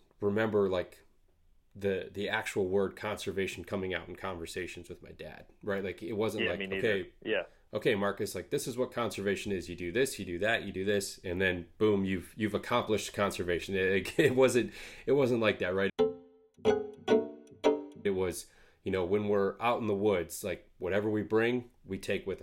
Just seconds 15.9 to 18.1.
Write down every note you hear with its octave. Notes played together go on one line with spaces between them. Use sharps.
C4 A4
A2 C4 G#4 F#5
A3 A#3 D4 F4 F#4
D4 D#4 G4 A4 C5 C#5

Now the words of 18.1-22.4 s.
It was you know, when we're out in the woods, like whatever we bring, we take with